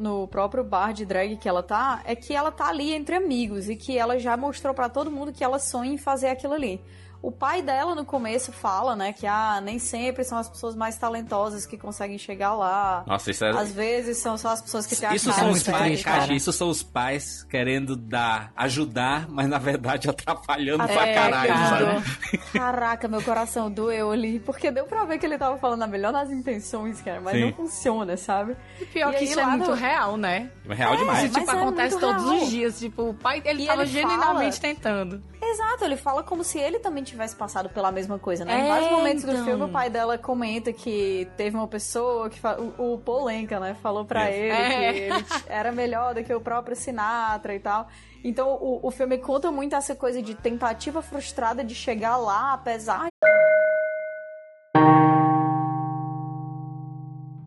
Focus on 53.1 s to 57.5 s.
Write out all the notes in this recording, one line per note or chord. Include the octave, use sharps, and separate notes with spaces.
D#5 F#6 C7
C3 D#3 G5 A#5 C#6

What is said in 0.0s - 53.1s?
no próprio bar de drag que ela tá, é que ela tá ali entre amigos e que ela já mostrou para todo mundo que ela sonha em fazer aquilo ali. O pai dela no começo fala, né, que ah, nem sempre são as pessoas mais talentosas que conseguem chegar lá. Nossa, isso é... Às vezes são só as pessoas que têm a Isso cara são os pais, cara. Isso são os pais querendo dar, ajudar, mas na verdade atrapalhando pra É, caralho, cara. Caraca, meu coração doeu ali, porque deu pra ver que ele tava falando a melhor das intenções, cara, mas Sim. não funciona, sabe? E pior E que aí isso é muito no- real, né? É real demais. Isso, tipo, é acontece todos real. os dias. Tipo, o pai, ele E tava ele genuinamente fala- tentando. Exato, ele fala como se ele também tivesse passado pela mesma coisa, né? É, em vários momentos do então. filme, o pai dela comenta que teve uma pessoa que fa- o, o Polenka, né, falou pra Isso. ele É. que ele era melhor do que o próprio Sinatra e tal. Então o, o filme conta muito essa coisa de tentativa frustrada de chegar lá, apesar